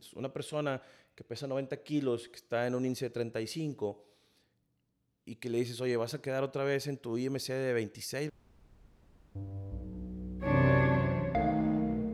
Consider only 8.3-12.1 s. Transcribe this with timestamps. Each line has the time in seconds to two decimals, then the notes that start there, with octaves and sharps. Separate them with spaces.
9.35 G2
9.71 B1
10.42 F#2 C3 E3 D4 C#5
11.35 B1 D#3 A3 A#3 F5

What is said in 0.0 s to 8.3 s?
Entonces, una persona que pesa 90 kilos, que está en un índice de 35 y que le dices, oye, vas a quedar otra vez en tu IMC de 26,